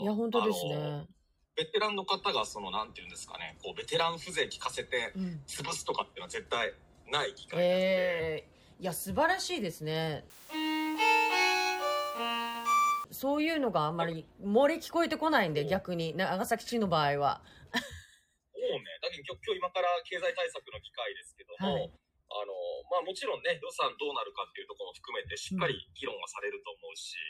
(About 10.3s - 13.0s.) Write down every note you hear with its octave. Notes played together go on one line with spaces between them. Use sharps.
D#4
A4 A#4
F#4 G#5
D5
A#3
D6